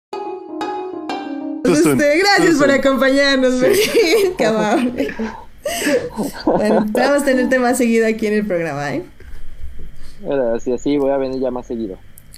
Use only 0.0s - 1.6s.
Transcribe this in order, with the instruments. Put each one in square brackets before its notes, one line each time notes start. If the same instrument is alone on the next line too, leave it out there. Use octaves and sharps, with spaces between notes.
[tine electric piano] F4 G4 [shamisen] G#4
[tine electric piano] E4 F#4
D#4 F4
[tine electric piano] E4 F#4 [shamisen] G#4
[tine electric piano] E4 F#4
D#4 F4
[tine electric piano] D4 E4 [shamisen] G4
[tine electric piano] C#4 D#4
C#4 D#4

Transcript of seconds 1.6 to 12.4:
Tú- tú son, este, gracias tú por son. acompañarnos, Melvin. Qué amable. Bueno, esperamos tenerte más seguido aquí en el programa, ¿eh? Gracias, sí, voy a venir ya más seguido.